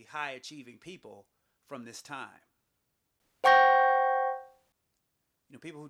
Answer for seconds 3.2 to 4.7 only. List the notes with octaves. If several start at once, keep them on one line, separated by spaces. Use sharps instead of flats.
C5 F#5 G5 C#6 G6 A#6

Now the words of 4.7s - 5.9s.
You know, people who